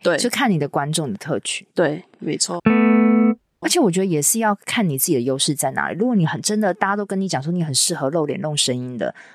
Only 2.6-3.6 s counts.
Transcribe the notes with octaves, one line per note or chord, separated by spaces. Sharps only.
A3 B3